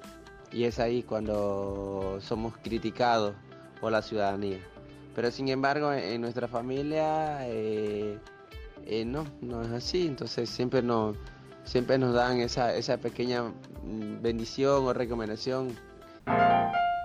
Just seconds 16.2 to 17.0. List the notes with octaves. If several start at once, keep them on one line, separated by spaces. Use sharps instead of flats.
C2 A#2 F3 G#3
F5
G5
F5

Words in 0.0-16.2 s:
Y es ahí cuando somos criticados por la ciudadanía. Pero sin embargo en nuestra familia eh, eh, no, no es así. Entonces siempre nos, siempre nos dan esa, esa pequeña mm, bendición o recomendación